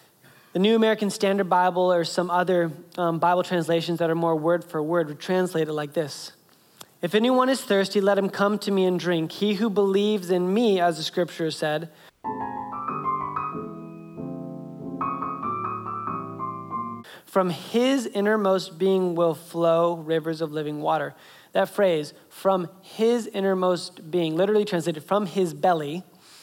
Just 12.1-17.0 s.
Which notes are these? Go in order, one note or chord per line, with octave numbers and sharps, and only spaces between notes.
B2 G#3 C4 A5 B5
G#5 A#5
A5 B5
D6 E6
D3 G3 B3 C#6 D#6
C6 D6
B5 C#6
C#6 D#6
E3 G#3 B3
D3 F3 A3 C4
C#3 F3 A3 C4
C#6 D#6
C#6 D#6
A2 F#3 B3 D6 E6
C#6 D#6
D6 E6
A2 E3 G3 C4 C#6 D#6
C6 D6
A2 F#3 A#3 C6 D6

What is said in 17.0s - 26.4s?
from his innermost being will flow rivers of living water. That phrase, from his innermost being, literally translated from his belly,